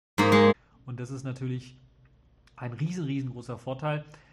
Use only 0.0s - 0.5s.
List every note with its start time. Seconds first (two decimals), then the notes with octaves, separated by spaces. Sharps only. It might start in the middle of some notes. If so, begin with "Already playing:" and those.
0.18 G#2 A#3
0.32 G#3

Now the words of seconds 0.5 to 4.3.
Und das ist natürlich ein riesen, riesengroßer Vorteil.